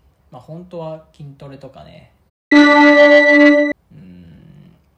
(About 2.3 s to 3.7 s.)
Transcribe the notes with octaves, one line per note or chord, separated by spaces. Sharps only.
D4 B6